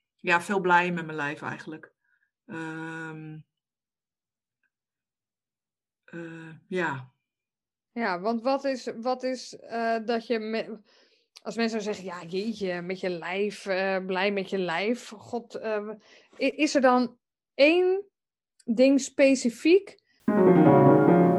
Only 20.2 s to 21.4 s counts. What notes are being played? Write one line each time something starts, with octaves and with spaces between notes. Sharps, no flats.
G#3
F#3
F3
D#3
A#2 C#3 G#3 C#4 F#4
C#3
D#3
F3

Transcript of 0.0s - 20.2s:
ja, veel blij met mijn lijf eigenlijk. Um, uh, ja. Ja, want wat is, wat is dat je. Als mensen zeggen, ja, jeetje, met je lijf, blij met je lijf. God, is er dan één ding specifiek